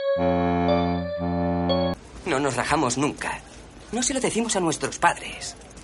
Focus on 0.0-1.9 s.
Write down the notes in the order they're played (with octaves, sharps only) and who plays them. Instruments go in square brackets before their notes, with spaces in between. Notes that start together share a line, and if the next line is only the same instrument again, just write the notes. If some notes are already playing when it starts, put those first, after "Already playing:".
Already playing: [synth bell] C#5
[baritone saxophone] F2
[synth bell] D5
[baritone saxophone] F2
[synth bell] C#5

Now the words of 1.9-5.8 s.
No nos rajamos nunca. No se lo decimos a nuestros padres.